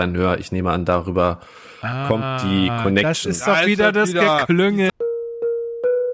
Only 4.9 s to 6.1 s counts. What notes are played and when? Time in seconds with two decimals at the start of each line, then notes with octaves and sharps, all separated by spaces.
5.00 A#4
5.42 A#4
5.84 B4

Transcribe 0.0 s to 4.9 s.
bei NHÖR. Ich nehme an, darüber ah, kommt die Connection. Das ist doch wieder das Geklüngel.